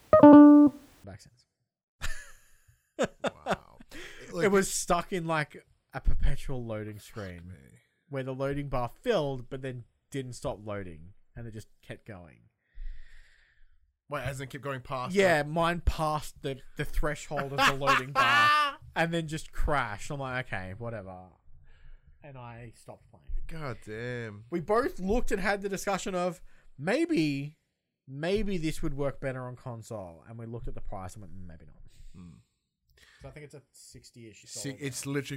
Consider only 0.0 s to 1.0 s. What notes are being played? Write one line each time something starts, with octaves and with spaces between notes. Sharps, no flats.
D#5
D4
D4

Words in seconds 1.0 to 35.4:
back since. Wow. it was stuck in like a perpetual loading screen where the loading bar filled but then didn't stop loading and it just kept going. Wait, as in keep going past. Yeah, mine passed the, the threshold of the loading bar and then just crashed. I'm like, okay, whatever. And I stopped playing. God damn. we both looked and had the discussion of maybe maybe this would work better on console and we looked at the price and went "Mm, maybe not so i think it's a 60ish it's literally